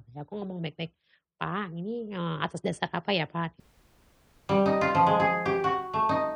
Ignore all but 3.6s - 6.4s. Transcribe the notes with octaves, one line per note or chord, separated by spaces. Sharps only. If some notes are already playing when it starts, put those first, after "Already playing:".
G3
D#4
F4
F3
G#3
G#4
G4
F#4
A3
D#4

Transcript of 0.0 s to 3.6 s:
Ya aku ngomong baik-baik Pak ini eh, atas dasar apa ya Pak?